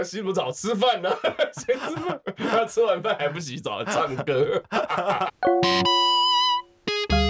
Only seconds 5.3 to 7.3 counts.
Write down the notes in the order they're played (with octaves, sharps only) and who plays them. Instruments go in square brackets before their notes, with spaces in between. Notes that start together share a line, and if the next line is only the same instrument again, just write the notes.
[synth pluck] F4 C#5 F#5
[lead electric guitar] F#2 C6
B5
G#4
[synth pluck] D2 G3 F5 [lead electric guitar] G#4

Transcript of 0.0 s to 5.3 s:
洗不澡，吃饭呢？谁吃饭，他吃完饭还不洗澡，唱歌。